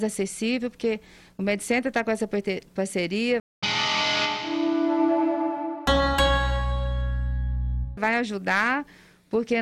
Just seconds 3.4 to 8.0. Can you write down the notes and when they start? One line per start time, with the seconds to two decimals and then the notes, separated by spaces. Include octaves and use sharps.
3.63 G#3 D4
4.43 D4 E4
5.87 C2 C#4
6.18 B1 C#5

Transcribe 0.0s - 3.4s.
acessível, porque o MedCenter está com essa parceria,